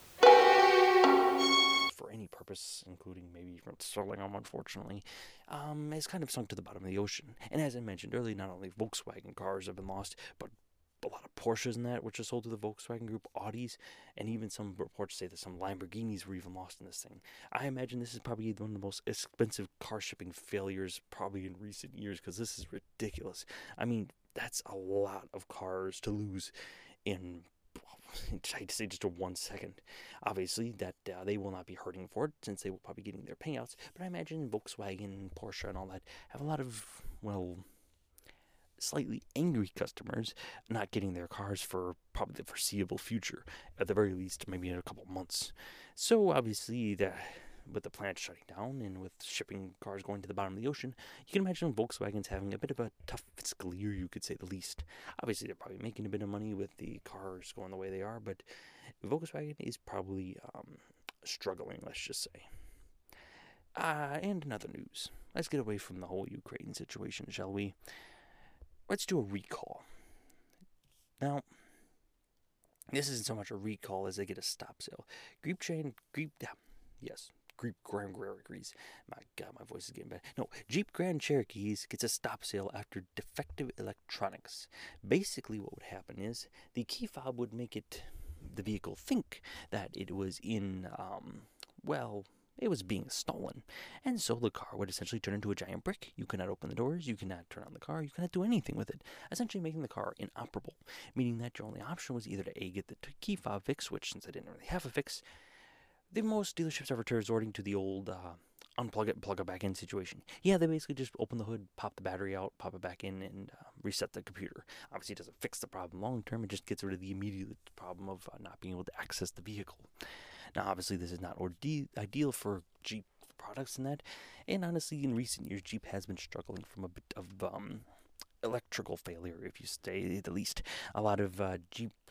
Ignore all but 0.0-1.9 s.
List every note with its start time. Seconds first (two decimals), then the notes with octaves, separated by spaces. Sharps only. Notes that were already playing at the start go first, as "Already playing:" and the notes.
0.23 F#4 G4 B4 G#5
1.04 C#4
1.41 C#6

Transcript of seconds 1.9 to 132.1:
for any purpose, including maybe selling them, unfortunately, um, has kind of sunk to the bottom of the ocean. And as I mentioned earlier, not only Volkswagen cars have been lost, but a lot of Porsches in that, which are sold to the Volkswagen Group, Audis, and even some reports say that some Lamborghinis were even lost in this thing. I imagine this is probably one of the most expensive car shipping failures probably in recent years because this is ridiculous. I mean, that's a lot of cars to lose in I'd say just a one second. Obviously, that uh, they will not be hurting for it since they will probably be getting their payouts. But I imagine Volkswagen, Porsche, and all that have a lot of well, slightly angry customers not getting their cars for probably the foreseeable future, at the very least, maybe in a couple months. So obviously, that with the plant shutting down and with shipping cars going to the bottom of the ocean, you can imagine Volkswagen's having a bit of a tough fiscal year, you could say the least. Obviously, they're probably making a bit of money with the cars going the way they are, but Volkswagen is probably um, struggling, let's just say. Uh, and another news. Let's get away from the whole Ukraine situation, shall we? Let's do a recall. Now, this isn't so much a recall as they get a stop sale. Jeep Train, Jeep, yes, Jeep Grand Cherokees. My God, my voice is getting bad. No, Jeep Grand Cherokees gets a stop sale after defective electronics. Basically, what would happen is the key fob would make it the vehicle think that it was in, um, well, it was being stolen. And so the car would essentially turn into a giant brick. You cannot open the doors, you cannot turn on the car, you cannot do anything with it, essentially making the car inoperable. Meaning that your only option was either to A, get the key fob fix, which since I didn't really have a fix, the most dealerships are resorting to the old uh, unplug it and plug it back in situation. Yeah, they basically just open the hood, pop the battery out, pop it back in, and uh, reset the computer. Obviously, it doesn't fix the problem long term, it just gets rid of the immediate problem of uh, not being able to access the vehicle. Now, obviously, this is not ideal for Jeep products and that, and honestly, in recent years, Jeep has been struggling from a bit of um, electrical failure, if you say the least. A lot of uh, Jeep